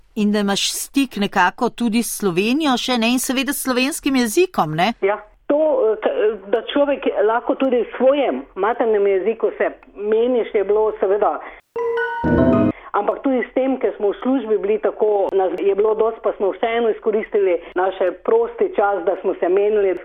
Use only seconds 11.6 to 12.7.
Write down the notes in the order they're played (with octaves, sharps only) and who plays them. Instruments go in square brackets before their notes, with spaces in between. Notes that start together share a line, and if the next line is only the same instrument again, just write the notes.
[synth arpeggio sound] A#4 B5
A#5 F#6
[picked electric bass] E2 A#2 [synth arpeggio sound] B3 D#4
[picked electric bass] C3 [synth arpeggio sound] D#4 C5 E5
[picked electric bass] G#2 [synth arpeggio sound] D#6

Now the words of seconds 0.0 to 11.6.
in da imaš stik nekako tudi s Slovenijo, še ne in seveda s slovenskim jezikom. Ne? Ja. To, da človek lahko tudi v svojem maternem jeziku se meniš, je bilo seveda